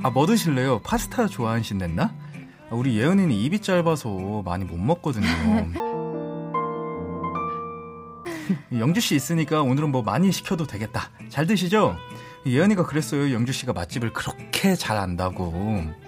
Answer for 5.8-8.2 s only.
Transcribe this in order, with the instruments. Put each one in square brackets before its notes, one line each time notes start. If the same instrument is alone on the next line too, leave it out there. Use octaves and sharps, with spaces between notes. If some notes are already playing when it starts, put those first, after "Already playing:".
Already playing: [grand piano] A#3 A5
E3
D4
E3
A#3 C6
E3
F2
E3
C6
A#3 D6